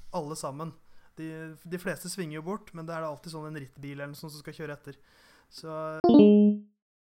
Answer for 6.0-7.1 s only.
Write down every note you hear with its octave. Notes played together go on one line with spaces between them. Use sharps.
F4
A#3
D4
G#3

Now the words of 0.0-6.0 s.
alle sammen. De, de fleste svinger jo bort, men det er det alltid sånn en rittbil eller noe sånt som skal kjøre etter. Så